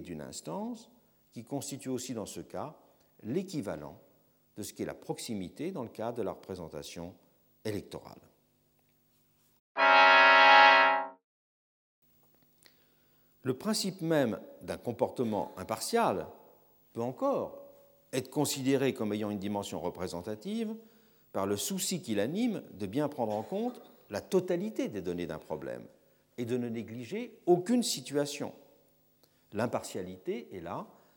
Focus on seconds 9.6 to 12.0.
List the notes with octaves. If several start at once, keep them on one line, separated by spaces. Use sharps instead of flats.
G3 C4 C#4 A#4 E5 G#5